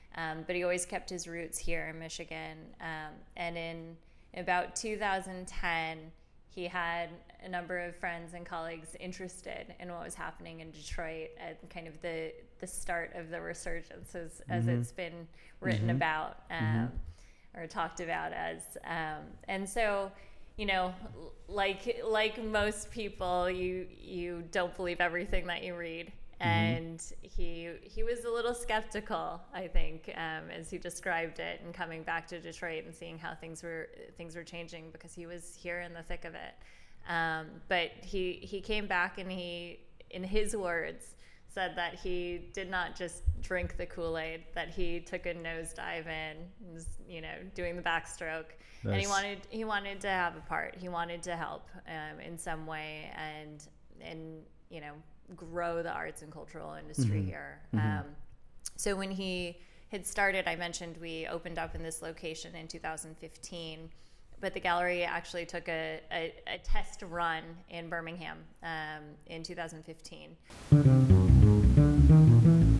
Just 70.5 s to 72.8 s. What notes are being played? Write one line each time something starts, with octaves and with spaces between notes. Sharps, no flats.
D3
C3
F#2
C2
G#2
B1
D3
C#2
D#3
A#2
E3
A1